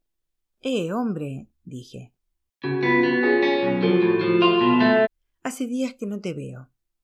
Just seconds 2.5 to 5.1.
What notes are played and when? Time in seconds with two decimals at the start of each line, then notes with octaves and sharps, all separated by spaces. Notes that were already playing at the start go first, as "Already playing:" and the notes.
2.64 C#3 F#4
2.83 B3 F4
3.03 B3 F#4
3.23 C#4 F4 G#4
3.43 C#4
3.63 B1
3.82 F3 F#4 A4
4.02 A2
4.21 F3
4.42 F4
4.61 B2
4.80 A3